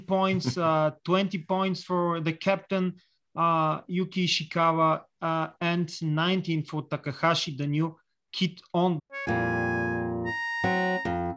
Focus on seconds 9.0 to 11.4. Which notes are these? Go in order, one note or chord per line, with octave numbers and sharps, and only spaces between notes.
C#5
F2 A#2 G3 G#5
A#5
F#3 C4
F2